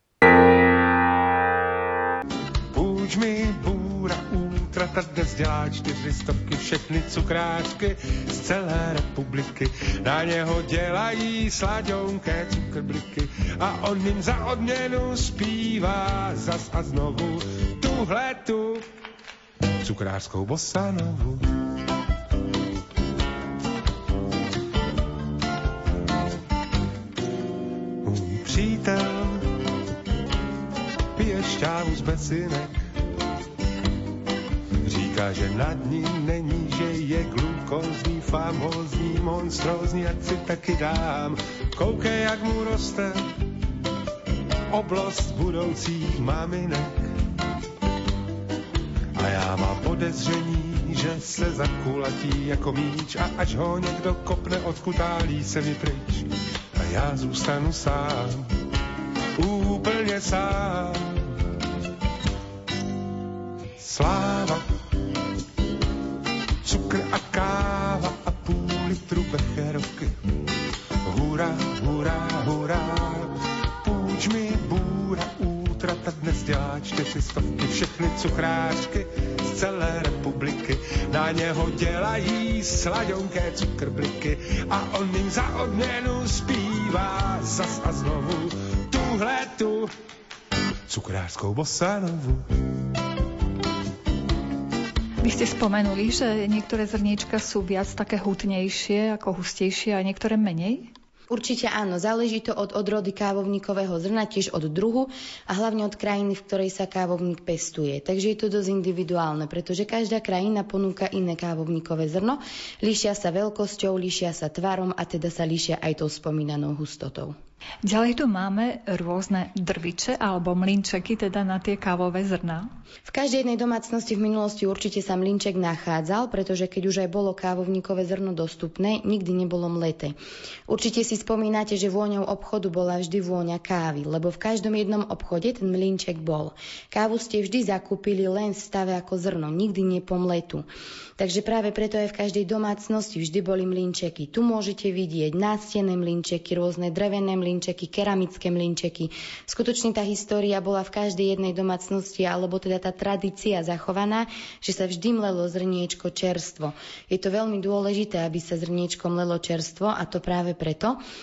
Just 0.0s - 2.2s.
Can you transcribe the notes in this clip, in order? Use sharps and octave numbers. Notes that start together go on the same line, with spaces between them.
F2 A#4 B6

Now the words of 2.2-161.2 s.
půjč mi bůra, útrata dnes dělá čtyři stovky, všechny cukráčky z celé republiky. Na něho dělají slaďonké cukrbliky a on jim za odměnu zpívá zas a znovu tuhle tu cukrářskou bosanovu. Z besinek. Říká, že nad ním není, že je glukózní, famózní, monstrózní, jak si taky dám. Koukej, jak mu roste oblast budoucích maminek. A já mám podezření, že se zakulatí jako míč a až ho někdo kopne, odkutálí se mi pryč. A já zůstanu sám, úplně sám. Sláva, cukr a káva a půl litru becherovky. Hurá, hurá, hurá, půjč mi bůra, útrata dnes dělá čtyři stovky, všechny cukráčky z celé republiky. Na něho dělají slaďonké cukrbliky a on jim za odměnu zpívá zas a znovu tuhle tu cukrářskou bosanovu. Vy ste spomenuli, že niektoré zrniečka sú viac také hutnejšie, ako hustejšie a niektoré menej? Určite áno, záleží to od odrody kávovníkového zrna, tiež od druhu a hlavne od krajiny, v ktorej sa kávovník pestuje. Takže je to dosť individuálne, pretože každá krajina ponúka iné kávovníkové zrno, líšia sa veľkosťou, líšia sa tvarom a teda sa líšia aj tou spomínanou hustotou. Ďalej tu máme rôzne drviče alebo mlinčeky, teda na tie kávové zrná. V každej jednej domácnosti v minulosti určite sa mlinček nachádzal, pretože keď už aj bolo kávovníkové zrno dostupné, nikdy nebolo mleté. Určite si spomínate, že vôňou obchodu bola vždy vôňa kávy, lebo v každom jednom obchode ten mlinček bol. Kávu ste vždy zakúpili len v stave ako zrno, nikdy nepomletu. Takže práve preto aj v každej domácnosti vždy boli mlinčeky. Tu môžete vidieť nástené mlinčeky, rôzne drevené mlinčeky, keramické mlinčeky. Skutočne tá história bola v každej jednej domácnosti, alebo teda tá tradícia zachovaná, že sa vždy mlelo zrniečko čerstvo. Je to veľmi dôležité, aby sa zrniečko mlelo čerstvo a to práve preto,